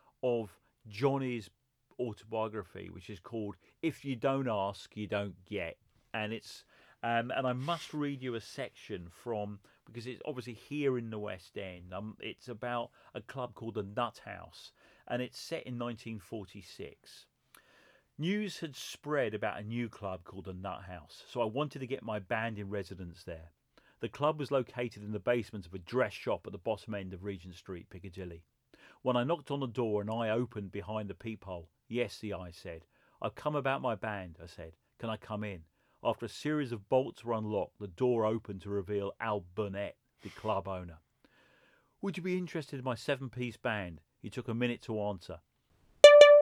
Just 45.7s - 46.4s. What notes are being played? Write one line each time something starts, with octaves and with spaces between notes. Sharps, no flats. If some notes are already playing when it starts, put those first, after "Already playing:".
D5
D5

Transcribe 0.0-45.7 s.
of Johnny's autobiography, which is called "If You Don't Ask, You Don't Get," and it's um, and I must read you a section from because it's obviously here in the West End. Um, it's about a club called the Nut House, and it's set in 1946. News had spread about a new club called the Nut House, so I wanted to get my band in residence there. The club was located in the basement of a dress shop at the bottom end of Regent Street, Piccadilly. When I knocked on the door, an eye opened behind the peephole. Yes, the eye said. I've come about my band, I said. Can I come in? After a series of bolts were unlocked, the door opened to reveal Al Burnett, the club owner. Would you be interested in my seven piece band? He took a minute to answer.